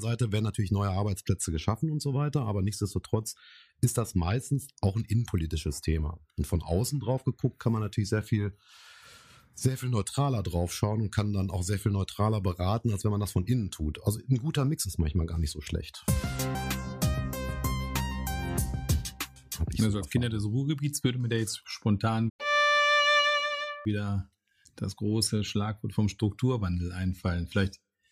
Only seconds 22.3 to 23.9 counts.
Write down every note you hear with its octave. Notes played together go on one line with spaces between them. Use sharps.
D5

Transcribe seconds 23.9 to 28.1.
wieder das große Schlagwort vom Strukturwandel einfallen. Vielleicht,